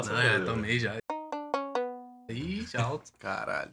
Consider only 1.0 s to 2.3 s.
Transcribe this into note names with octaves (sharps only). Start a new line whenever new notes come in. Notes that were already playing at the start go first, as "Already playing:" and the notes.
D#4
D4
C#4
B3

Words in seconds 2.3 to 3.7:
Ih, já alto. Caralho.